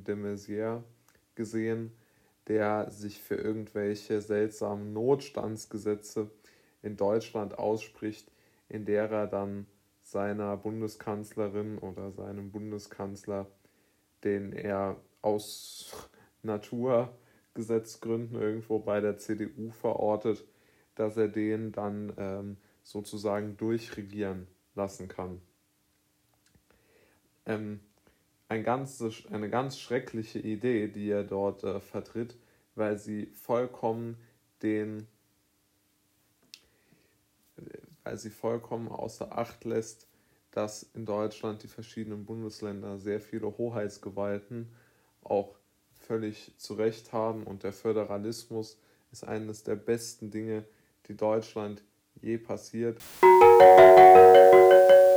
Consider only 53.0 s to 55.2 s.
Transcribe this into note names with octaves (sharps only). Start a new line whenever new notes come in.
F#4 A#5
A#4 G#5
C#5 F#5
F#4 E5
F#4 F#5
A#4
C#5
F#4
C#5
C#5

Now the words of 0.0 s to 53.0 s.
de Maizière gesehen, der sich für irgendwelche seltsamen Notstandsgesetze in Deutschland ausspricht, in der er dann seiner Bundeskanzlerin oder seinem Bundeskanzler, den er aus Naturgesetzgründen irgendwo bei der CDU verortet, dass er den dann ähm, sozusagen durchregieren lassen kann. Ähm, ein ganz, eine ganz schreckliche Idee, die er dort äh, vertritt, weil sie vollkommen den weil sie vollkommen außer Acht lässt, dass in Deutschland die verschiedenen Bundesländer sehr viele Hoheitsgewalten auch völlig zu Recht haben und der Föderalismus ist eines der besten Dinge, die Deutschland je passiert